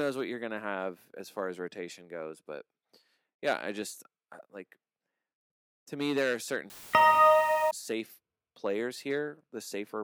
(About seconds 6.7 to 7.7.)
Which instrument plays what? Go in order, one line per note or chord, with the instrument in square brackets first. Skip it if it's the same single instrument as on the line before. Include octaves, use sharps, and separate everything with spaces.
[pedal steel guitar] D#5 [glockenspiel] A#5